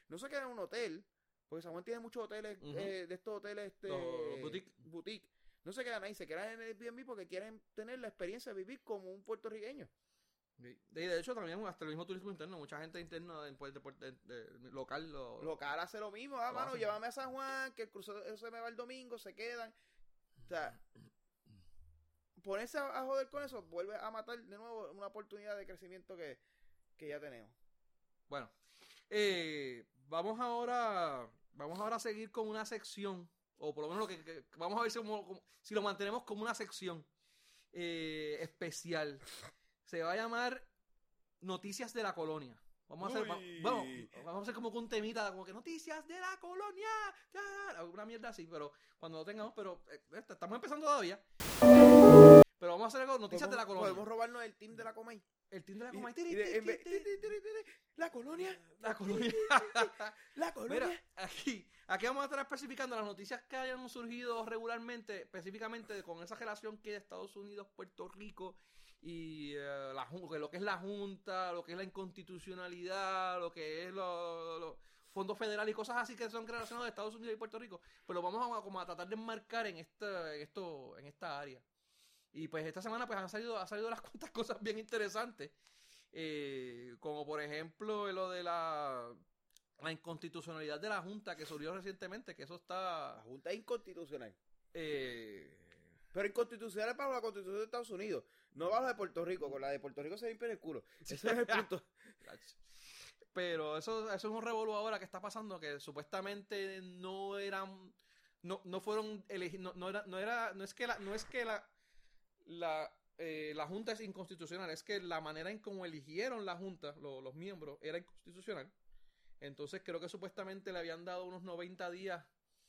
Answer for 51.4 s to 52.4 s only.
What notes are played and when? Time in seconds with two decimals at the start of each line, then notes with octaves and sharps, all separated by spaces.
51.62 B3 D5
51.72 D4 D5
51.82 B4
51.92 D4
52.02 G#4
52.07 D#3 B4
52.21 B3 D5